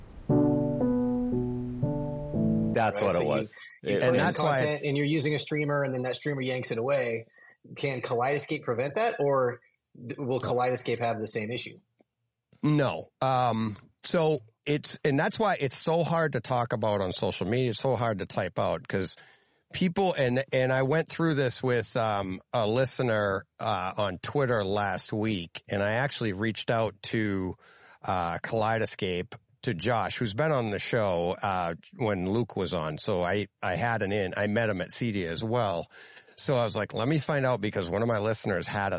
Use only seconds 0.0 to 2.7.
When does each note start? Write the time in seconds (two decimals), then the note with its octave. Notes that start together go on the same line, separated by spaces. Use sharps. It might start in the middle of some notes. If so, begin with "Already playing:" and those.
0.29 B2 D3 D4
0.80 B3
1.32 B2
1.82 D3 D4
2.34 A2 E3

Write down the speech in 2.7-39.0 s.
That's right? what So it was. You, It- and purchase that's why- and you're using a streamer, and then that streamer yanks it away. Can Kaleidescape prevent that, or will Kaleidescape have the same issue? No. Um, so it's, and that's why it's so hard to talk about on social media. It's so hard to type out because people, and, and I went through this with, um, a listener, uh, on Twitter last week and I actually reached out to, uh, Kaleidescape to Josh, who's been on the show, uh, when Luke was on. So I, I had an in, I met him at CEDIA as well. So I was like, let me find out because one of my listeners had a